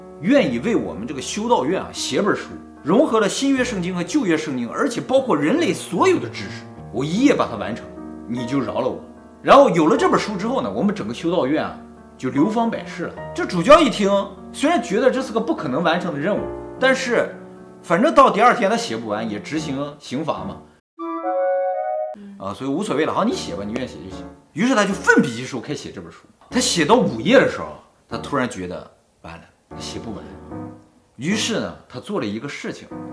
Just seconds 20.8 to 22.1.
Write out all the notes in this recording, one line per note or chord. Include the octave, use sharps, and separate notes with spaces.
E4 D6
C#5 F#5
D#5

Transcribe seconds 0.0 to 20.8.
愿意为我们这个修道院啊写本书，融合了新约圣经和旧约圣经，而且包括人类所有的知识，我一夜把它完成，你就饶了我。然后有了这本书之后呢，我们整个修道院啊就流芳百世了。这主教一听，虽然觉得这是个不可能完成的任务，但是反正到第二天他写不完也执行刑罚嘛，